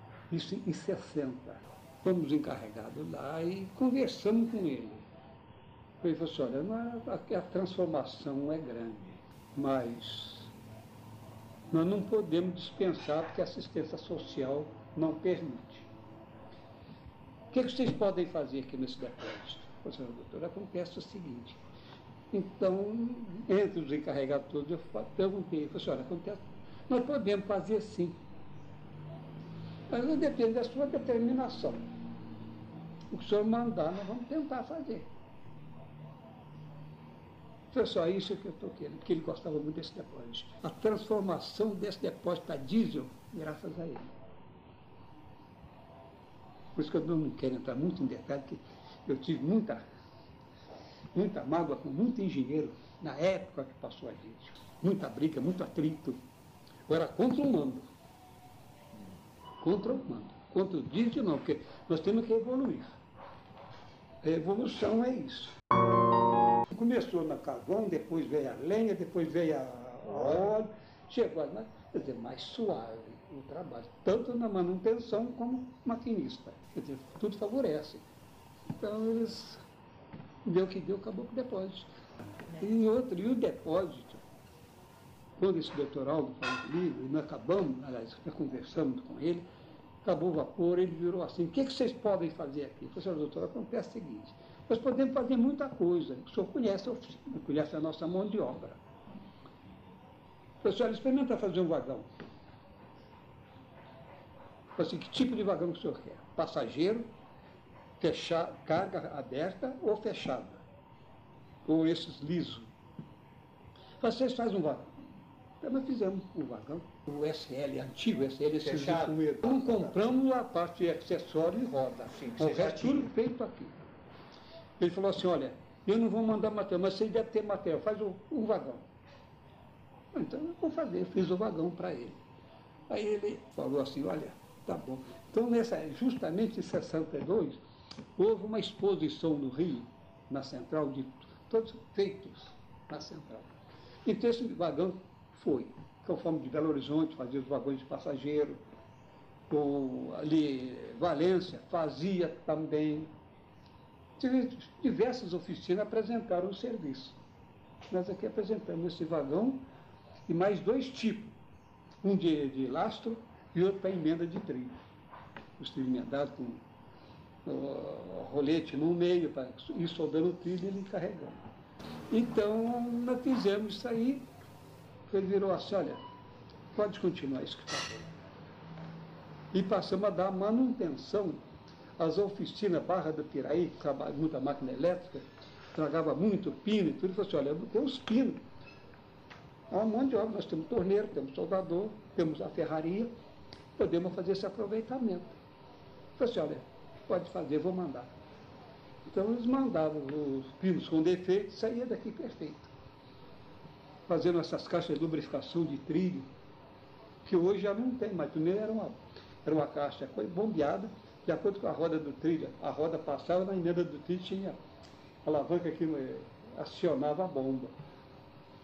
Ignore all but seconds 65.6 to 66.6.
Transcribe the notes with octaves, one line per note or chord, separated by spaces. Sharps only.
A#2 F#3 C#6
C6
A#5
G#5
A#5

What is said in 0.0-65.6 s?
isso em 60 fomos encarregados lá e conversamos com ele. Ele falou assim, olha, a, é, a transformação é grande, mas nós não podemos dispensar porque a assistência social não permite. O que, que vocês podem fazer aqui nesse depósito? Eu falei, doutor, acontece o seguinte. Então, entre os encarregados todos, eu perguntei, falei, olha, acontece, nós podemos fazer sim. Mas depende da sua determinação. O que o senhor mandar, nós vamos tentar fazer. Foi só isso que eu estou querendo, porque ele gostava muito desse depósito. A transformação desse depósito para diesel, graças a ele. Por isso que eu não quero entrar muito em detalhe, porque eu tive muita, muita mágoa com muito engenheiro na época que passou a gente. Muita briga, muito atrito. Eu era contra o mando. Contra o mando. Contra o diesel não, porque nós temos que evoluir. A evolução é isso.